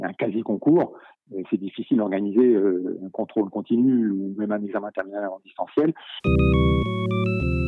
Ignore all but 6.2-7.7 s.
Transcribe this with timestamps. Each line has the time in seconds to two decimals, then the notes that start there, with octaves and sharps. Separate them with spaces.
6.24 D2 C3 E3 G3 D#6
6.39 D#6
6.54 C#6
6.82 A2 F#3
7.11 D6
7.26 E6
7.40 D2 C3 F3